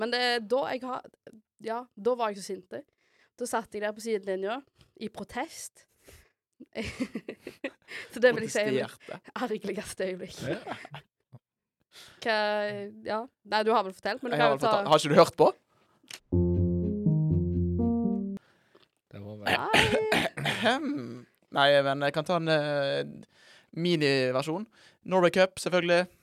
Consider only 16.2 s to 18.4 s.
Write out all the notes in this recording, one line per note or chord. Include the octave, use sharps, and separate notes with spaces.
F2
F2
G#3
D#3
F2
F2
A#3
G3